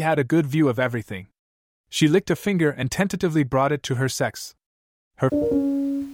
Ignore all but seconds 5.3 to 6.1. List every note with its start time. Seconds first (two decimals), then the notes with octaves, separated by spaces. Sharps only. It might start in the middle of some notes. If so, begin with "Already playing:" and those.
5.32 D4
5.41 A#4
5.51 C#4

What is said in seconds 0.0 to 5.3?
had a good view of everything. She licked a finger and tentatively brought it to her sex. Her